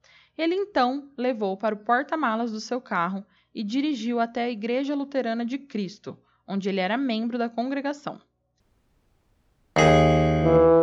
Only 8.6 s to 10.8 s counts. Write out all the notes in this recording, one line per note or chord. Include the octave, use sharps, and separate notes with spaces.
D#2 G#4
E3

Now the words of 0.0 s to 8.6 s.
Ele então levou para o porta-malas do seu carro e dirigiu até a Igreja Luterana de Cristo, onde ele era membro da congregação.